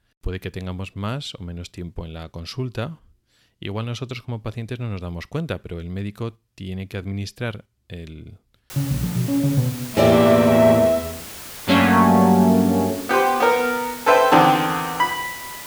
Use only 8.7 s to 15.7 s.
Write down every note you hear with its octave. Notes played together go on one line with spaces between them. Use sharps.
C#3
A#1
F3
B2
C#4
C#3
B2
E2 A2 E3 A#3 G4 D5 E5
G2 F#3 A3 A#3 C#4
B3 G4 B4 C5
B3 A#4
A4 B4 C5 E5 G5
E2 D3 D#3 C4 G5 A5
B5